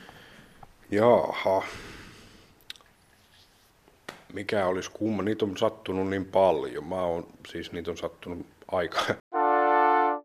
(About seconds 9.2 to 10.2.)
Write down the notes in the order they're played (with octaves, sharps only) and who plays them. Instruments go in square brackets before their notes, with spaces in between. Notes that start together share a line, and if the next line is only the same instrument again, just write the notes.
[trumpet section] D4 F4 A4 D5 F#5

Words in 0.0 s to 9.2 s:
Jaha. Mikä olisi kumma? Niitä on sattunut niin paljon. Mä oon, siis niitä on sattunut aika,